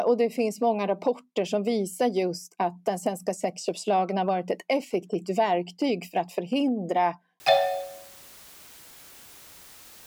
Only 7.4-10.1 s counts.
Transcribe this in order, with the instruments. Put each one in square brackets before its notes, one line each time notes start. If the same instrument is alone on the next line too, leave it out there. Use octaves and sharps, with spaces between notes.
[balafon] C#5 E5 F#5 G5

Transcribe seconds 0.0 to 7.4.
Och det finns många rapporter som visar just att den svenska sexköpslagen har varit ett effektivt verktyg för att förhindra